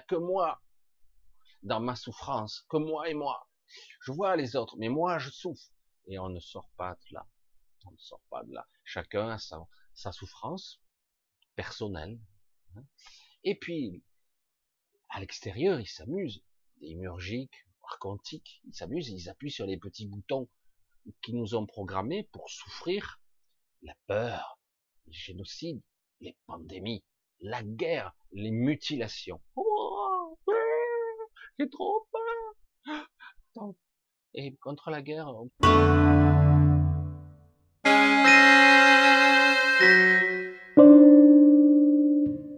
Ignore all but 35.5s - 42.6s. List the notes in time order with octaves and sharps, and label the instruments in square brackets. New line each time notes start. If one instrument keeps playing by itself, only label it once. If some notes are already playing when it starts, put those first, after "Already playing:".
[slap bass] F2 [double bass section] D3 [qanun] A3 B3 B4 [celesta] C#6
[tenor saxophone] G#3 [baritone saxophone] C#4 [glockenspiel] C7
[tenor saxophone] C5 [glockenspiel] E6 A#6 D#7
[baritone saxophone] F#3 [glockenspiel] A#6 B6
[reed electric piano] D4 D#4 C5 D5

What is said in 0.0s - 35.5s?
que moi dans ma souffrance, que moi et moi. Je vois les autres, mais moi je souffre. Et on ne sort pas de là. On ne sort pas de là. Chacun a sa, souffrance personnelle. Hein. Et puis, à l'extérieur, ils s'amusent. Démurgiques, archontiques, ils s'amusent, ils appuient sur les petits boutons qui nous ont programmés pour souffrir la peur, les génocides, les pandémies, la guerre, les mutilations. Oh, j'ai trop peur. Et contre la guerre, on